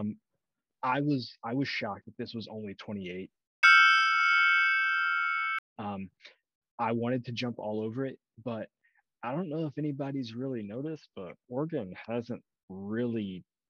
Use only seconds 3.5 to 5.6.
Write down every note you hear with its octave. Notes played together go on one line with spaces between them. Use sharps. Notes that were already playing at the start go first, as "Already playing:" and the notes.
E6 F6 G6 C#7 E7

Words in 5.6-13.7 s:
Um, I wanted to jump all over it, but I don't know if anybody's really noticed, but Oregon hasn't really.